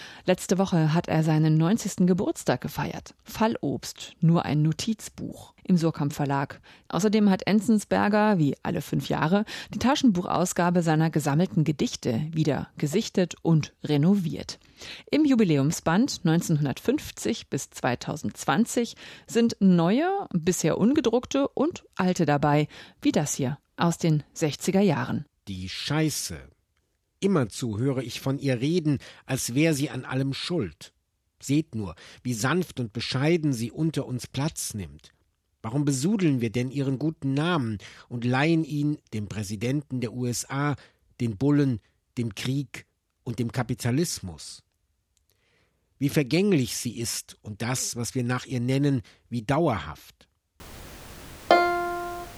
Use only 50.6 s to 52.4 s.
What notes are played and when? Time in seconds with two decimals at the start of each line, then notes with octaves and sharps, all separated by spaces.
51.51 F4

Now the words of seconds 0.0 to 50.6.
Letzte Woche hat er seinen 90. Geburtstag gefeiert. Fallobst, nur ein Notizbuch im Surkamp Verlag. Außerdem hat Enzensberger, wie alle fünf Jahre, die Taschenbuchausgabe seiner gesammelten Gedichte wieder gesichtet und renoviert. Im Jubiläumsband 1950 bis 2020 sind neue, bisher ungedruckte und alte dabei, wie das hier aus den 60er Jahren. Die Scheiße Immerzu höre ich von ihr reden, als wär sie an allem schuld. Seht nur, wie sanft und bescheiden sie unter uns Platz nimmt. Warum besudeln wir denn ihren guten Namen und leihen ihn dem Präsidenten der USA, den Bullen, dem Krieg und dem Kapitalismus? Wie vergänglich sie ist und das, was wir nach ihr nennen, wie dauerhaft.